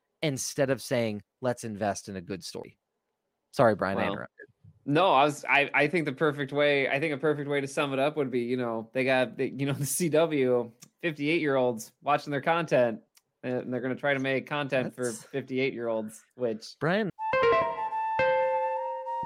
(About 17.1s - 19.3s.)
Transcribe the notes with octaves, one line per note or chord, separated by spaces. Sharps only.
A5
C5 C6
A#4
E5
A#5
A5
A5
C5
A#5
A#5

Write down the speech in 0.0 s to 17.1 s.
instead of saying, let's invest in a good story. Sorry, Brian, I interrupted. No, I was. I, I think the perfect way. I think a perfect way to sum it up would be, you know, they got, the, you know, the CW, fifty-eight year olds watching their content, and they're going to try to make content That's- for fifty-eight year olds, which Brian,